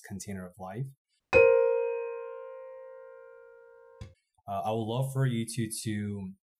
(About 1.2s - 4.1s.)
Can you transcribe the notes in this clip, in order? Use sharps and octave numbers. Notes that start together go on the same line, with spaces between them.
A#4 C5 D#7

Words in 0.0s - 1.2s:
container of life.